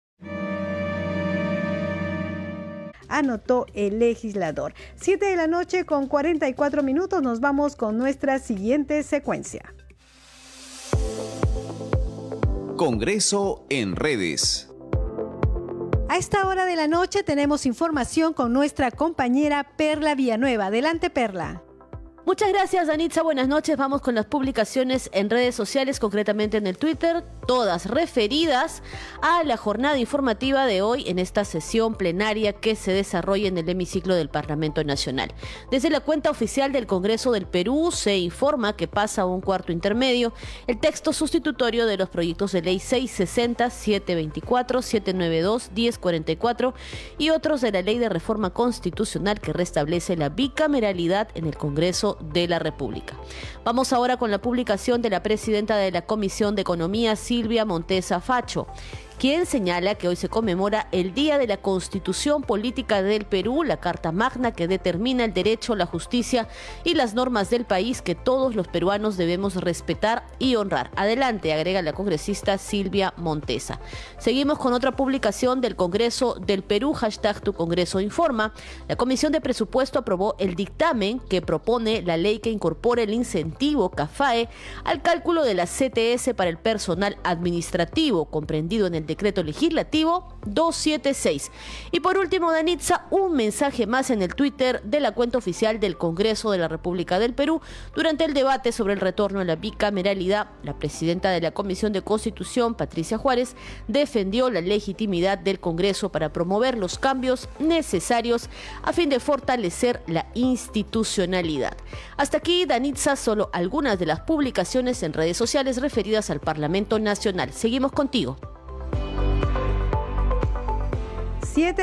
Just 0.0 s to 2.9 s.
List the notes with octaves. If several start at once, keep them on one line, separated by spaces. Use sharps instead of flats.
F#2 E3 G3 A3 D#4 D5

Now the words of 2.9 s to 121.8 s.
anotó el legislador. 7 de la noche con 44 minutos nos vamos con nuestra siguiente secuencia. Congreso en redes. A esta hora de la noche tenemos información con nuestra compañera Perla Villanueva. Adelante, Perla. Muchas gracias, Danitza. Buenas noches. Vamos con las publicaciones en redes sociales, concretamente en el Twitter, todas referidas a la jornada informativa de hoy en esta sesión plenaria que se desarrolla en el hemiciclo del Parlamento Nacional. Desde la cuenta oficial del Congreso del Perú se informa que pasa a un cuarto intermedio el texto sustitutorio de los proyectos de ley 660, 724, 792, 1044 y otros de la ley de reforma constitucional que restablece la bicameralidad en el Congreso de la República. Vamos ahora con la publicación de la presidenta de la Comisión de Economía, Silvia Montesa Facho quien señala que hoy se conmemora el Día de la Constitución Política del Perú, la Carta Magna que determina el derecho, la justicia y las normas del país que todos los peruanos debemos respetar y honrar. Adelante, agrega la congresista Silvia Montesa. Seguimos con otra publicación del Congreso del Perú, hashtag Tu Congreso Informa. La Comisión de Presupuesto aprobó el dictamen que propone la ley que incorpora el incentivo CAFAE al cálculo de la CTS para el personal administrativo, comprendido en el decreto legislativo 276. Y por último, Danitza, un mensaje más en el Twitter de la cuenta oficial del Congreso de la República del Perú. Durante el debate sobre el retorno a la bicameralidad, la presidenta de la Comisión de Constitución, Patricia Juárez, defendió la legitimidad del Congreso para promover los cambios necesarios a fin de fortalecer la institucionalidad. Hasta aquí, Danitza, solo algunas de las publicaciones en redes sociales referidas al Parlamento Nacional. Seguimos contigo. 7